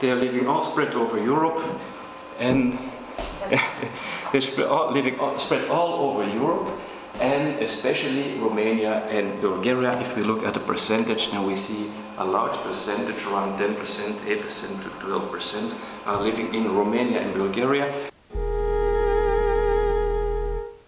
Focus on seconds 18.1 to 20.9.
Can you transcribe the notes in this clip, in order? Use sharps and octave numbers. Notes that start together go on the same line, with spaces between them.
E1 G#4 A#4